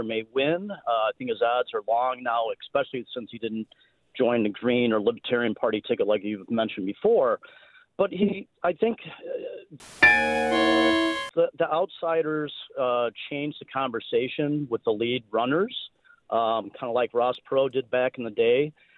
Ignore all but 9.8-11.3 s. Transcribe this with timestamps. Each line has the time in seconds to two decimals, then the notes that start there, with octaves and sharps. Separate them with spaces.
10.03 D#2 F#5 G#5 A6 D7
10.51 E4 C#5 C6